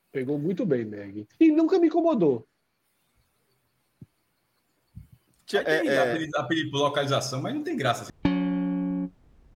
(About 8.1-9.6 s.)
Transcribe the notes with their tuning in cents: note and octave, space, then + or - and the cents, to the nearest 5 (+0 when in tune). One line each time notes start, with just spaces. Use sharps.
F#3 -40 C#4 +25